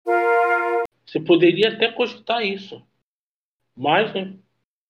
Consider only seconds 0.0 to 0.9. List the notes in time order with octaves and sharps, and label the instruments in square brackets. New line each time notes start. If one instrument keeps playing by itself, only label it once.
[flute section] F4 A#4 F5